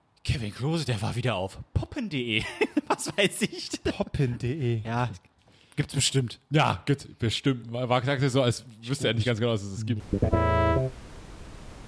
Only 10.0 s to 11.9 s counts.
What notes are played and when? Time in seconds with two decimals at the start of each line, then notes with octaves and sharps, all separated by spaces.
10.13 G2
10.22 E2 A2
10.33 E2 A2 E4
10.76 C3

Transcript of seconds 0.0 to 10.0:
Kevin Klose, der war wieder auf poppen.de. Was weiß ich. Poppin.de. Ja, gibt's bestimmt. Ja, gibt, bestimmt. War gesagt so, als wüsste er nicht ganz genau, dass es das gibt.